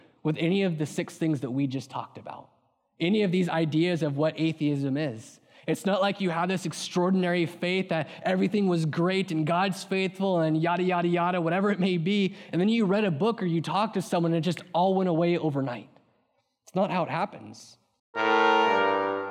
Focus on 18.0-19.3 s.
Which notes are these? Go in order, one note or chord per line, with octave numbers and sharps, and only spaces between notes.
A2 A#4
G2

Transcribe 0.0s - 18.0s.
with any of the six things that we just talked about, any of these ideas of what atheism is. It's not like you have this extraordinary faith that everything was great and God's faithful and yada, yada, yada, whatever it may be. And then you read a book or you talked to someone and it just all went away overnight. It's not how it happens.